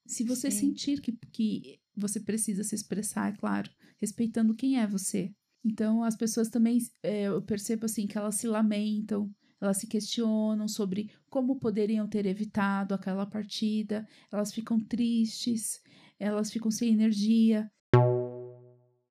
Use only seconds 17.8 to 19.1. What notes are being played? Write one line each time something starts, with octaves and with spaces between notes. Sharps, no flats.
B2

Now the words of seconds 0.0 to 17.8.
Se você Sim. sentir que, que você precisa se expressar, é claro, respeitando quem é você. Então, as pessoas também, é, eu percebo assim, que elas se lamentam, elas se questionam sobre como poderiam ter evitado aquela partida, elas ficam tristes, elas ficam sem energia.